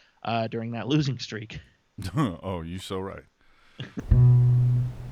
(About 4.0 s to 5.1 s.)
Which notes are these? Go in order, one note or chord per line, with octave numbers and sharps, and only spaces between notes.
B2